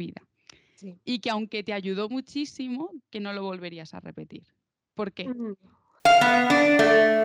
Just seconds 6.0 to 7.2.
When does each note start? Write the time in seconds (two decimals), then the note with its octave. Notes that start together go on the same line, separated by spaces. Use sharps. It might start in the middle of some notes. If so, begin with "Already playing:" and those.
6.05 F5
6.21 B3
6.50 D4
6.79 A3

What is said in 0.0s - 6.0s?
vida sí. y que aunque te ayudó muchísimo, que no lo volverías a repetir. ¿Por qué? Mm.